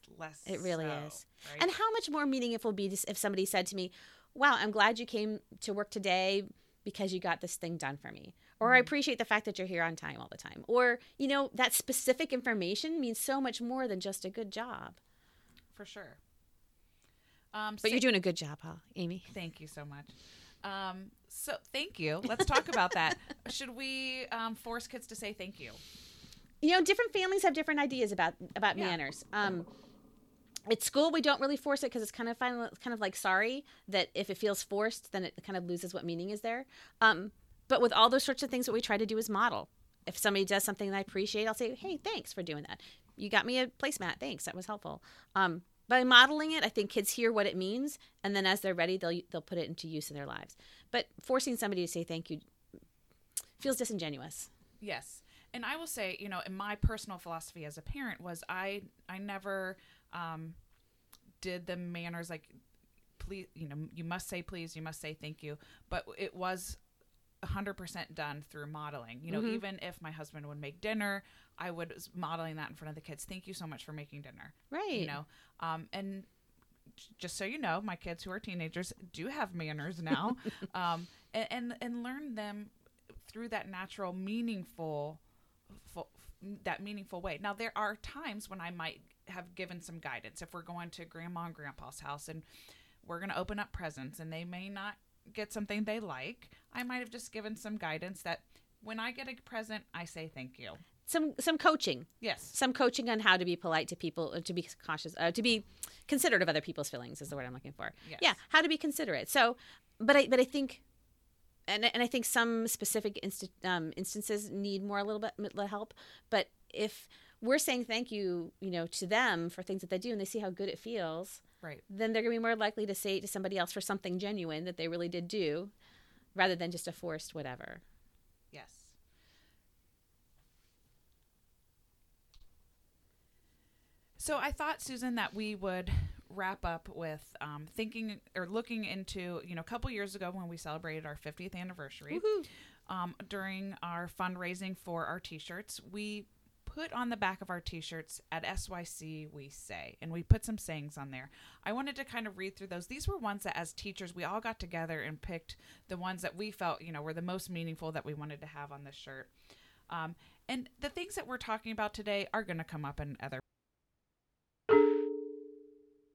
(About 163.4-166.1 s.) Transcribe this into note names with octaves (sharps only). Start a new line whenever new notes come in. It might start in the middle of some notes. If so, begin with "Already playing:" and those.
D4 G#4 A4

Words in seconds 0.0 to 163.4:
less. It really so, is. right? And how much more meaningful would be if somebody said to me, Wow, I'm glad you came to work today because you got this thing done for me. Or I appreciate the fact that you're here on time all the time. Or, you know, that specific information means so much more than just a good job. for sure. Um, But sa- you're doing a good job, huh, Amy? Thank you so much. Um, so thank you. Let's talk about that. Should we um, force kids to say thank you? you know different families have different ideas about about Yeah. manners um at school we don't really force it because it's kind of fine kind of like sorry that if it feels forced then it kind of loses what meaning is there um but with all those sorts of things what we try to do is model if somebody does something that i appreciate i'll say hey thanks for doing that you got me a placemat thanks that was helpful um by modeling it i think kids hear what it means and then as they're ready they'll they'll put it into use in their lives. But forcing somebody to say thank you feels disingenuous. Yes. And I will say, you know, in my personal philosophy as a parent was I I never um, did the manners like please, you know, you must say please, you must say thank you, but it was 100% done through modeling. You know, Mhm. even if my husband would make dinner, I would modeling that in front of the kids. Thank you so much for making dinner. right you know um and just so you know my kids who are teenagers do have manners now um and, and and learn them through that natural meaningful fo- that meaningful way now there are times when i might have given some guidance if we're going to grandma and grandpa's house and we're going to open up presents and they may not get something they like i might have just given some guidance that when i get a present i say thank you some some coaching yes some coaching on how to be polite to people, uh, to be cautious, uh, to be considerate of other people's feelings is the word I'm looking for. Yes. Yeah, how to be considerate. So, but I but I think and and I think some specific inst- um, instances need more a little bit help. But if we're saying thank you, you know, to them for things that they do, and they see how good it feels, Right. then they're going to be more likely to say it to somebody else for something genuine that they really did do, rather than just a forced whatever. Yes. So I thought, Susan, that we would wrap up with um, thinking or looking into, you know, a couple years ago when we celebrated our 50th anniversary, um, during our fundraising for our t shirts, we put on the back of our t-shirts at SYC we say and we put some sayings on there. I wanted to kind of read through those. These were ones that as teachers we all got together and picked the ones that we felt, you know, were the most meaningful that we wanted to have on this shirt. Um, and the things that we're talking about today are going to come up in other